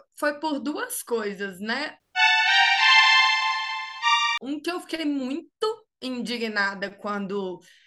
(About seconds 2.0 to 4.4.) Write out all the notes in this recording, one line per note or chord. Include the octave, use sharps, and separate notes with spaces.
F#5 A5
G5 A#5
A5 C6
A#5 D6